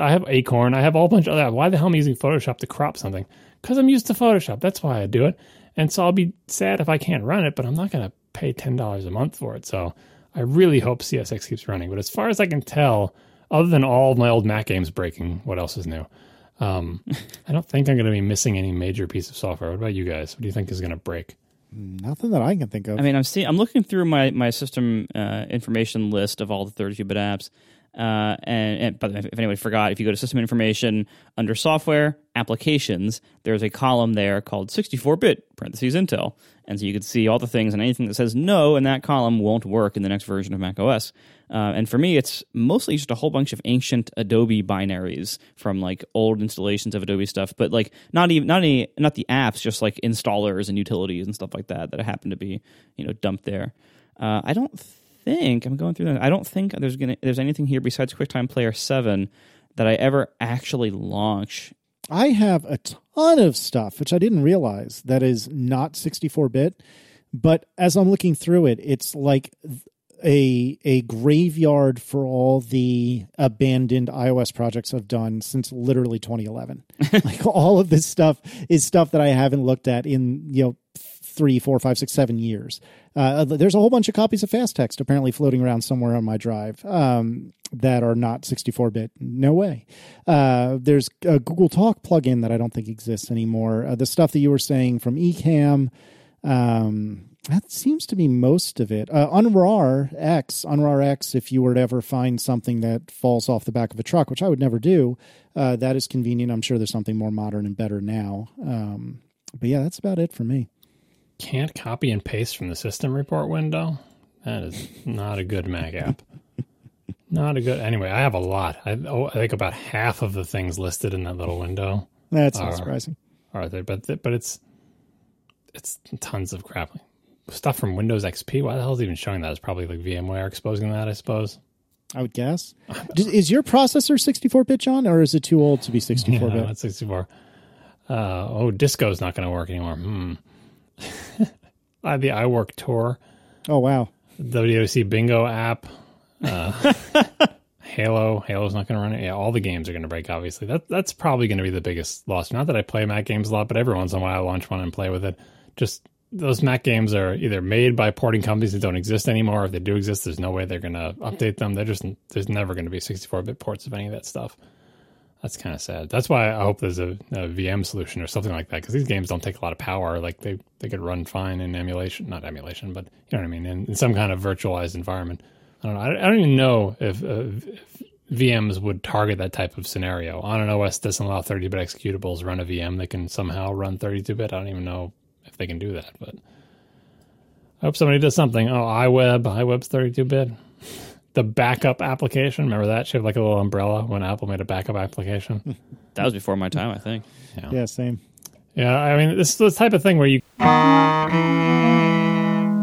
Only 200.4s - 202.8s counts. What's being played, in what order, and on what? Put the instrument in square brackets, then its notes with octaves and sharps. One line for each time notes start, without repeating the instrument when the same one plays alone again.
[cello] D#3 [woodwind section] B3
[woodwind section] C#4
[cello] E3 [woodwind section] D#4
[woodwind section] C#4
B3
A#3
G#3